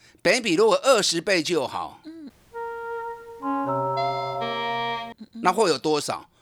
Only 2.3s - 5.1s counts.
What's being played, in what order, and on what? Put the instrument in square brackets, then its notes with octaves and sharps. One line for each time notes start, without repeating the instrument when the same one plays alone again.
[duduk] A#4
[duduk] C#4 [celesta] C6
[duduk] C3 [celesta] C#5 A#5 E6
[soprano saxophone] F5
A#3